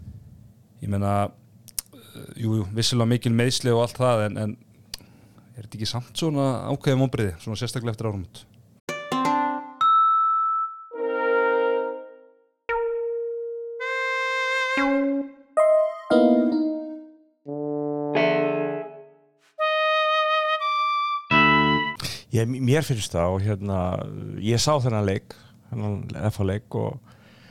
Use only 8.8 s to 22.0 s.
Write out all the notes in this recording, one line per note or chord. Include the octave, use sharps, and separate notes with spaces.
D5
C4
D4
E6
C4 D#4 A#4
A#4
C5
C#4
D#5 E5 C6
A#3 B3 D#4 E4 D#5 F5
D#4
D3
G#4 E5
D#5
D6
D2 E5 B5